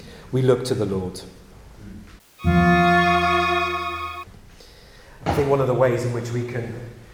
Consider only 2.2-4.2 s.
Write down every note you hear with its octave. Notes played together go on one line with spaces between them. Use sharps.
E2 F3 F4 C#6 D#6